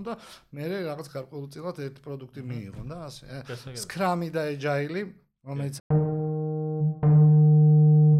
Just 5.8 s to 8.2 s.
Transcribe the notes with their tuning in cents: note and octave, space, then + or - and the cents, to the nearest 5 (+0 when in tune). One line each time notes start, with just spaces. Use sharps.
D#3 -10
D#3 -40